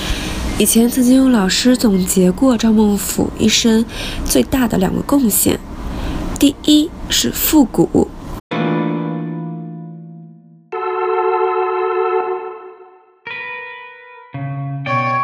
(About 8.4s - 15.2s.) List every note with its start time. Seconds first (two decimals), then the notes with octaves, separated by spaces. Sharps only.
8.51 E3 A3 A#3 D4 F4 B4
10.72 F#4 A4 F#5 A5 C6 E6
13.27 A#4 B4
14.34 C#3
14.86 B2 C#5 D5 G5